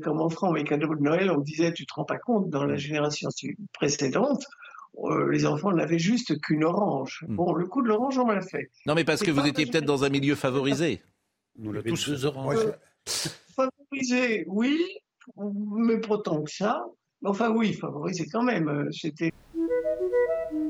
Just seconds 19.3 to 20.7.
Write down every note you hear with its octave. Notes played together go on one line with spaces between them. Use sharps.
E4
B4
D#5
F#4
B4
E5
D#4